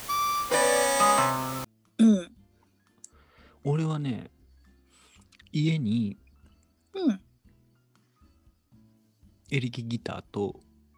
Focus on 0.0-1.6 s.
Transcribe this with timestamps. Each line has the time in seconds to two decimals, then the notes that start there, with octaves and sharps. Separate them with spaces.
0.09 D6
0.51 B3 C#4 B4 D5
1.00 G#3
1.18 C3